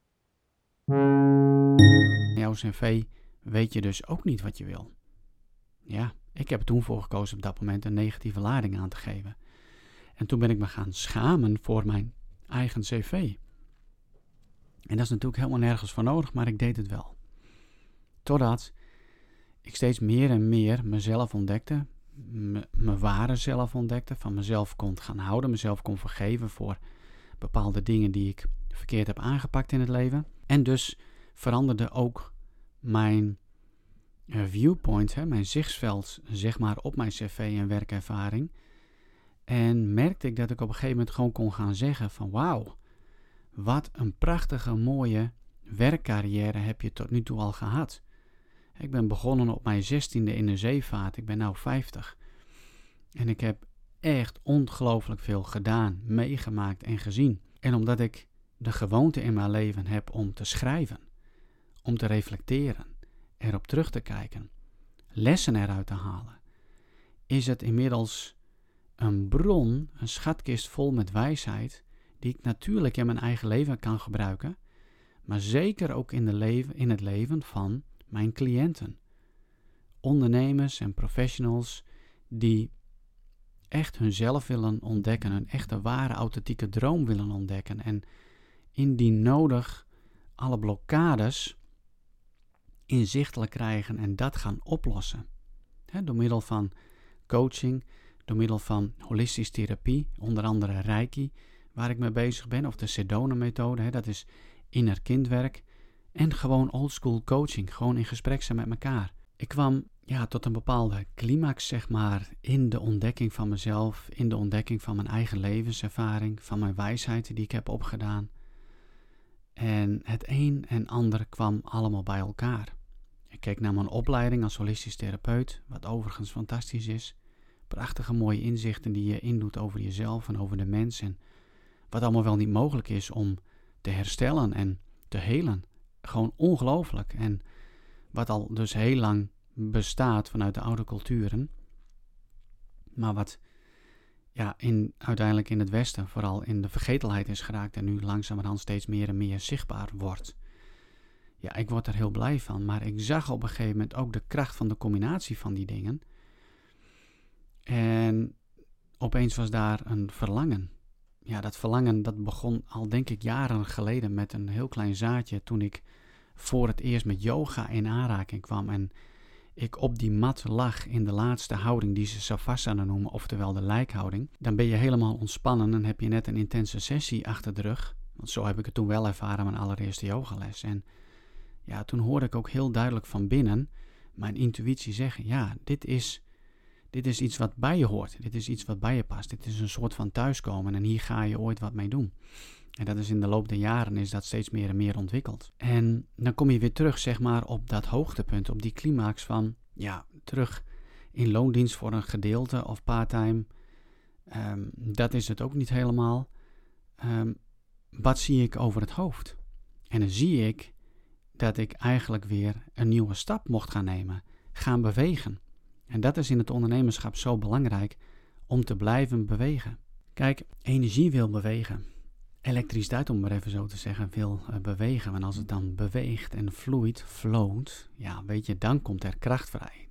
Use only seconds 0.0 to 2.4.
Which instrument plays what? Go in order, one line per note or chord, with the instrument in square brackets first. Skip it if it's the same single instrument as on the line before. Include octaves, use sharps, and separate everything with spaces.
[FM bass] C#3
[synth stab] G#2 A#6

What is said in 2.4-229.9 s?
jouw cv, weet je dus ook niet wat je wil. Ja, ik heb toen voor gekozen op dat moment een negatieve lading aan te geven. En toen ben ik me gaan schamen voor mijn eigen cv. En dat is natuurlijk helemaal nergens voor nodig, maar ik deed het wel. Totdat ik steeds meer en meer mezelf ontdekte, mijn ware zelf ontdekte, van mezelf kon gaan houden, mezelf kon vergeven voor bepaalde dingen die ik verkeerd heb aangepakt in het leven. En dus veranderde ook mijn eh, viewpoint, mijn zichtsveld, zeg maar, op mijn cv en werkervaring. En merkte ik dat ik op een gegeven moment gewoon kon gaan zeggen van wauw, wat een prachtige mooie werkcarrière heb je tot nu toe al gehad. Ik ben begonnen op mijn zestiende in de zeevaart. Ik ben nu 50. En ik heb echt ongelooflijk veel gedaan, meegemaakt en gezien. En omdat ik de gewoonte in mijn leven heb om te schrijven, om te reflecteren, erop terug te kijken, lessen eruit te halen, is het inmiddels een bron, een schatkist vol met wijsheid, die ik natuurlijk in mijn eigen leven kan gebruiken, maar zeker ook in, de leven, in het leven van mijn cliënten. Ondernemers en professionals die echt hunzelf willen ontdekken, hun echte ware authentieke droom willen ontdekken en indien nodig alle blokkades inzichtelijk krijgen en dat gaan oplossen. door middel van coaching, door middel van holistische therapie, onder andere Reiki, waar ik mee bezig ben, of de Sedona-methode, dat is inner kindwerk. En gewoon oldschool coaching, gewoon in gesprek zijn met elkaar. Ik kwam ja, tot een bepaalde climax, zeg maar, in de ontdekking van mezelf, in de ontdekking van mijn eigen levenservaring, van mijn wijsheid die ik heb opgedaan. En het een en ander kwam allemaal bij elkaar. Ik keek naar mijn opleiding als holistisch therapeut, wat overigens fantastisch is. Prachtige mooie inzichten die je indoet over jezelf en over de mens en wat allemaal wel niet mogelijk is om te herstellen en te helen. Gewoon ongelooflijk. En wat al dus heel lang bestaat vanuit de oude culturen, maar wat ja, in, uiteindelijk in het Westen vooral in de vergetelheid is geraakt en nu langzamerhand steeds meer en meer zichtbaar wordt. Ja, ik word er heel blij van, maar ik zag op een gegeven moment ook de kracht van de combinatie van die dingen. En opeens was daar een verlangen. Ja, dat verlangen dat begon al denk ik jaren geleden met een heel klein zaadje toen ik voor het eerst met yoga in aanraking kwam en ik op die mat lag in de laatste houding die ze savasana noemen, oftewel de lijkhouding, dan ben je helemaal ontspannen en heb je net een intense sessie achter de rug. Want zo heb ik het toen wel ervaren, mijn allereerste yogales. En ja, toen hoorde ik ook heel duidelijk van binnen mijn intuïtie zeggen: ja, dit is, dit is iets wat bij je hoort. Dit is iets wat bij je past. Dit is een soort van thuiskomen en hier ga je ooit wat mee doen. En dat is in de loop der jaren is dat steeds meer en meer ontwikkeld. En dan kom je weer terug, zeg maar, op dat hoogtepunt, op die climax van, ja, terug in loondienst voor een gedeelte of parttime. Um, dat is het ook niet helemaal. Um, wat zie ik over het hoofd? En dan zie ik dat ik eigenlijk weer een nieuwe stap mocht gaan nemen, gaan bewegen. En dat is in het ondernemerschap zo belangrijk om te blijven bewegen. Kijk, energie wil bewegen elektriciteit, om maar even zo te zeggen, wil uh, bewegen. En als het dan beweegt en vloeit, floot, ja, weet je, dan komt er kracht vrij.